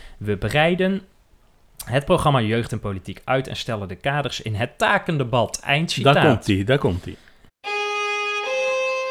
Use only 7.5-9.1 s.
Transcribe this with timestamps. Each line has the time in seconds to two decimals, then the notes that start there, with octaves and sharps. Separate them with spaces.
7.65 G#4
8.45 C5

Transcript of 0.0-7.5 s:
We bereiden het programma Jeugd en Politiek uit... en stellen de kaders in het takendebat. Eind citaat. daar komt hij, daar komt hij.